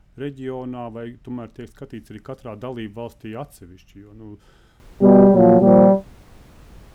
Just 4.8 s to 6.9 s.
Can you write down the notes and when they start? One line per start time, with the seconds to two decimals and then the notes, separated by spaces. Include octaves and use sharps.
5.02 B2 G3
5.32 A#2 F3 F#3
5.61 A#2 F3 G3